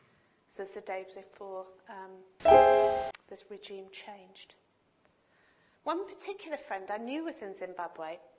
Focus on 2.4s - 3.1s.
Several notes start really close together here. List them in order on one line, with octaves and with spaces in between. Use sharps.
E5 G5 G#4 C5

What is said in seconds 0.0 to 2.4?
This was the day before um,